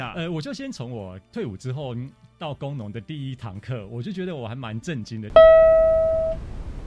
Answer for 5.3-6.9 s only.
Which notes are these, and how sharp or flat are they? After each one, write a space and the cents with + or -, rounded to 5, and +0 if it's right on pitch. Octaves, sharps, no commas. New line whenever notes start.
E5 -35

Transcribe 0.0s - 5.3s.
呃，我就先从我退伍之后到工农的第一堂课，我就觉得我还蛮震惊的。